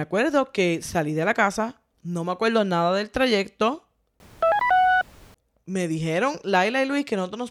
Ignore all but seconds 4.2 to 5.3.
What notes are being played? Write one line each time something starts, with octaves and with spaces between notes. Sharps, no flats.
E5
G#5
B5
F#5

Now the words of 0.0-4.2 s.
acuerdo que salí de la casa, no me acuerdo nada del trayecto.